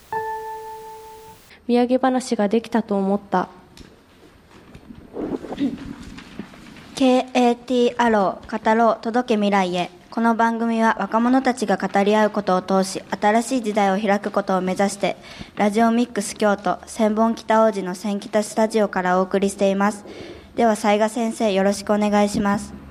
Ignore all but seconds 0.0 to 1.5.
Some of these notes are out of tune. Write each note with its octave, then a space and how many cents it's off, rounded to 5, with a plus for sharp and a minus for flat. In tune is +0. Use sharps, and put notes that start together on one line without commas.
A4 +0 A5 +0